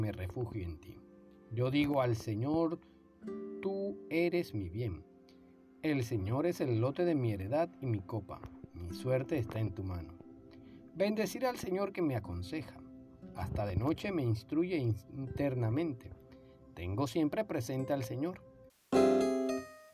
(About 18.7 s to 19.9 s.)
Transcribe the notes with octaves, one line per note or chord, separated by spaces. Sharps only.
G2 F3 C4 G4 G#4 E5
G#4
D#5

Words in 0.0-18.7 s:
me refugio en ti. Yo digo al Señor, tú eres mi bien. El Señor es el lote de mi heredad y mi copa. Mi suerte está en tu mano. Bendecir al Señor que me aconseja. Hasta de noche me instruye internamente. Tengo siempre presente al Señor.